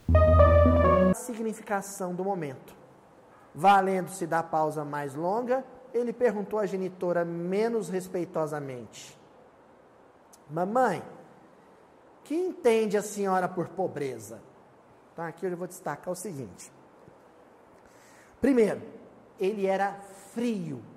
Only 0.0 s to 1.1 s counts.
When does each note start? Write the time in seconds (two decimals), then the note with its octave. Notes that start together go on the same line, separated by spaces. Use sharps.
0.09 E2
0.15 D#5
0.28 E2
0.39 D5
0.46 E2
0.65 B3
0.76 D5
0.84 F#3 C#5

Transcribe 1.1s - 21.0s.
significação do momento. Valendo-se da pausa mais longa, ele perguntou à genitora menos respeitosamente: Mamãe, que entende a senhora por pobreza? Então aqui eu vou destacar o seguinte. Primeiro, ele era frio,